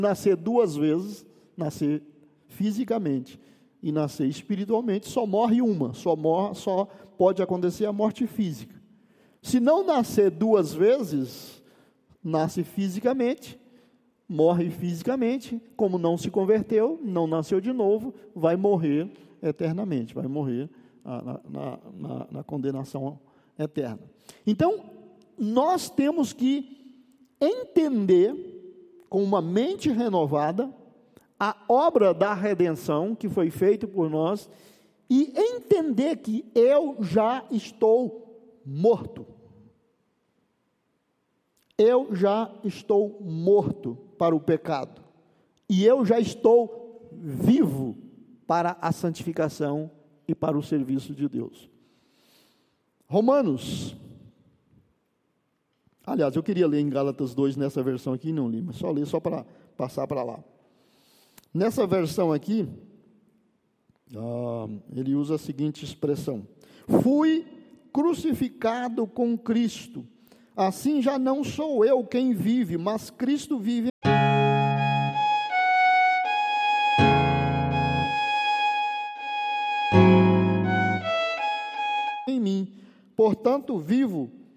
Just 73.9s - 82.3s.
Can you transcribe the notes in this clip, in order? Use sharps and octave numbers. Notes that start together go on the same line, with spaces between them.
C#3 G#3 C#4 G#5
G#5
G#5
F#5
G#5
E2 C#3 E3 A3 C#4
G#5
G#5
G#2 F#3 C4 E4
F#5
E5
G#5
G#5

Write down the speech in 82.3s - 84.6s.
em mim. Portanto, vivo